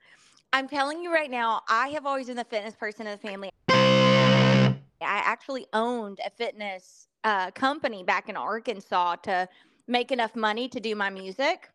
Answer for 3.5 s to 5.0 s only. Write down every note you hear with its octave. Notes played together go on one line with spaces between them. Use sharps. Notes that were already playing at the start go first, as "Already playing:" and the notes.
C2 C5